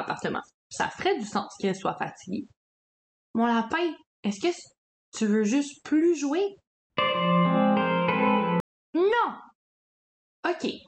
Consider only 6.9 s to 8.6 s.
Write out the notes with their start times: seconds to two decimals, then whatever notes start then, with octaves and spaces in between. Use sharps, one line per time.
6.98 C5 D5
7.14 F3
7.45 G#3 C4
7.77 F3 A#4 C5
8.08 G#3 C4 A4 B4
8.40 F3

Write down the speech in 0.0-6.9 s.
appartement. Ça ferait du sens qu'elle soit fatiguée. Mon lapin, est-ce que tu veux juste plus jouer?